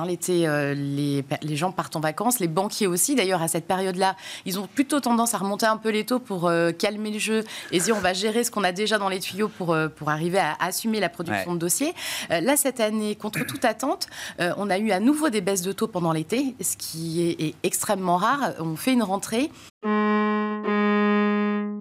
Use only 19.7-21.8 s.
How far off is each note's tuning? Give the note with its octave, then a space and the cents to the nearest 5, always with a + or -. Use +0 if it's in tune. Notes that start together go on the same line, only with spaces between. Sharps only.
G#3 +30
G#3 -5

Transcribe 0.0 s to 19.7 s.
Hein. L'été, euh, les, les, gens partent en vacances, les banquiers aussi. D'ailleurs, à cette période-là, ils ont plutôt tendance à remonter un peu les taux pour euh, calmer le jeu et dire on va gérer ce qu'on a déjà dans les tuyaux pour, euh, pour arriver à, assumer la production de dossiers. là, cette année, contre toute attente, on a eu à nouveau des baisses de taux pendant l'été, ce qui est, est extrêmement rare. On fait une rentrée